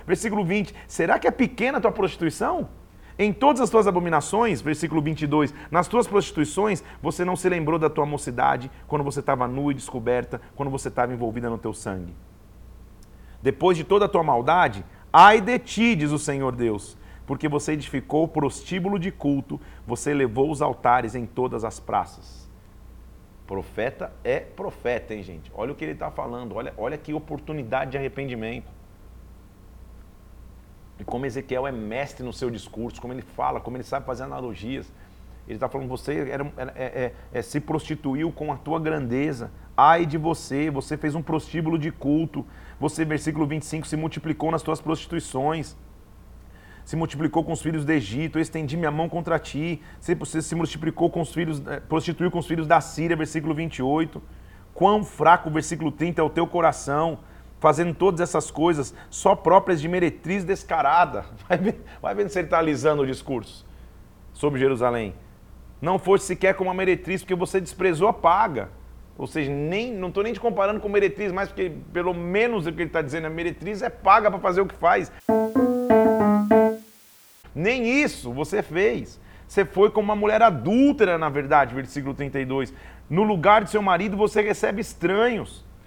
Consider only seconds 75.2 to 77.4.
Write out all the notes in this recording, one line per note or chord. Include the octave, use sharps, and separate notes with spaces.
A3
C4
B3
A3
A3
G#3
A3